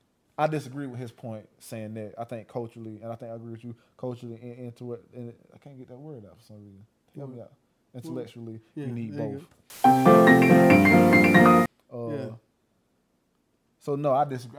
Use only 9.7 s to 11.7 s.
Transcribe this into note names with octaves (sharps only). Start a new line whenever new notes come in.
C3 G5
F3 A3 C4 D6
C3 A#6
D7
F3 A3 C4
G2 D7
C7
F3 A#3
G2 C7
D7
F3 A#3 A#6
D#6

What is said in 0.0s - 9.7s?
I disagree with his point saying that. I think culturally, and I think I agree with you culturally and into it. And I can't get that word out for some reason. Help me out. Intellectually, Yeah, you need there you